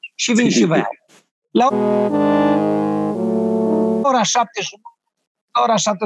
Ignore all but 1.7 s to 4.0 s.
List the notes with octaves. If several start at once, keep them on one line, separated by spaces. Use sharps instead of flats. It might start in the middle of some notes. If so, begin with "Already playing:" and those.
Already playing: B2 G#3 B3
G#2 D#3 G#3 D4
A#2 F#3 A3
D#4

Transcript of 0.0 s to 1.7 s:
și vin și vă iau. La